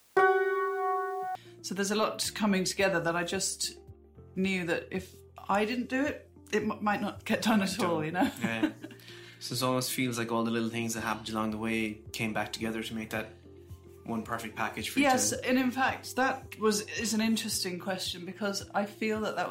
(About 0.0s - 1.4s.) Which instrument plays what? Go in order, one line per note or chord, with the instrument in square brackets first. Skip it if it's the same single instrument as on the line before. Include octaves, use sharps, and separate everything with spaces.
[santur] F#4 F#5 [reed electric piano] G4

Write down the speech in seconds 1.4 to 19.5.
So there's a lot coming together that I just knew that if I didn't do it, it m- might not get done at all, you know? Yeah. so it almost feels like all the little things that happened along the way came back together to make that one perfect package for Yes, you. To, and in fact, that was is an interesting question because I feel that that